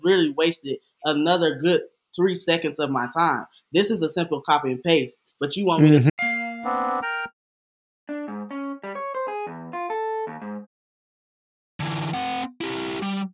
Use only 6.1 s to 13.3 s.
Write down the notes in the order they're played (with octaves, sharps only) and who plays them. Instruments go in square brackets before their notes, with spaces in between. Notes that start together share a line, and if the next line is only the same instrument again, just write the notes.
[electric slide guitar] A#3 F5
[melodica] B3 C4 D4
A#4 G5 A#5
[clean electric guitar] D4
G#2
C#4
G3
C#5
C5
G#4
E2
F4
A4
D#2
G#2
[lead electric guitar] D3 E3
C4 F#5
E4 G4
G3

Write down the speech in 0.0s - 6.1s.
really wasted another good three seconds of my time. This is a simple copy and paste, but you want me to Mhm.